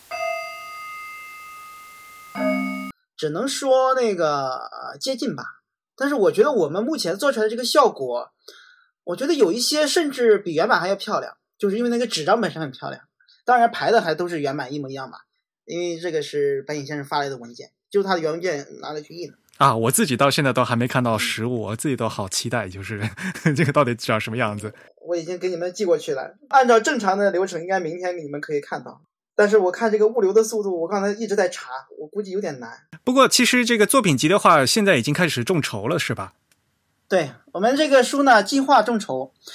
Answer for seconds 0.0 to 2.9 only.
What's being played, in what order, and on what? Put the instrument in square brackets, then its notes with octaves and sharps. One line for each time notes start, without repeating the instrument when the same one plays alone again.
[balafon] E5 F5 [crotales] D#6 C7 E7
[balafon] G3 C4 D#5 [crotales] D#6 C#7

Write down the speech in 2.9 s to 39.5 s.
只能说那个接近吧。但是我觉得我们目前做出来的这个效果，我觉得有一些甚至比原版还要漂亮，就是因为那个纸张本身很漂亮。当然排的还都是原版一模一样吧，因为这个是白井先生发来的文件，就是他的原文件拿来去印的啊。我自己到现在都还没看到实物，我自己都好期待，就是这个到底长什么样子。我已经给你们寄过去了，按照正常的流程，应该明天你们可以看到。但是我看这个物流的速度，我刚才一直在查，我估计有点难。不过其实这个作品集的话，现在已经开始众筹了，是吧？对我们这个书呢，计划众筹。